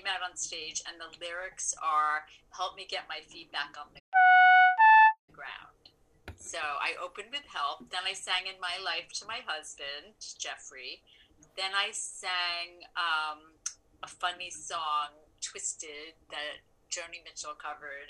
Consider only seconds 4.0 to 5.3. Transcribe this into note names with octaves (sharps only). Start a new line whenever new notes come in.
F#5
A5